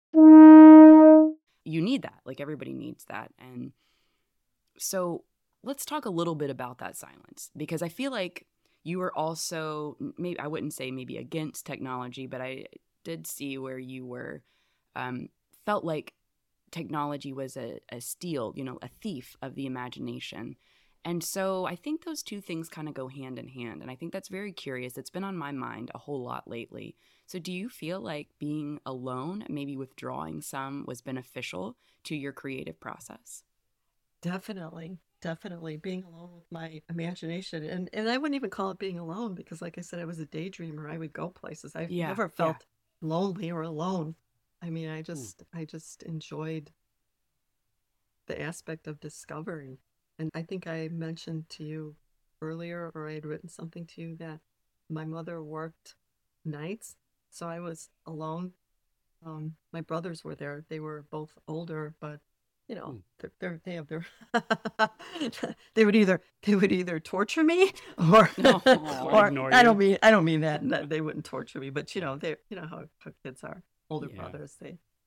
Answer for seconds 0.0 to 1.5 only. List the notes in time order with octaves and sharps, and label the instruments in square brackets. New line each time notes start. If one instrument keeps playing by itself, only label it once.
[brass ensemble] D#4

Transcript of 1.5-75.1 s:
you need that. Like everybody needs that, and so let's talk a little bit about that silence because I feel like you were also maybe I wouldn't say maybe against technology, but I did see where you were um, felt like technology was a, a steal, you know, a thief of the imagination. And so I think those two things kind of go hand in hand. And I think that's very curious. It's been on my mind a whole lot lately. So do you feel like being alone, maybe withdrawing some, was beneficial to your creative process? Definitely. Definitely being alone with my imagination. And and I wouldn't even call it being alone because like I said, I was a daydreamer. I would go places. I've Yeah, never yeah. felt lonely or alone. I mean, I Hmm. just I just enjoyed the aspect of discovery. And I think I mentioned to you earlier, or I had written something to you that my mother worked nights, so I was alone. Um, my brothers were there. They were both older, but you know, Hmm. they're, they're they have their they would either they would either torture me or No. or Ignore I don't mean I don't mean that, that they wouldn't torture me, but you know they you know how, how kids are older Yeah. brothers they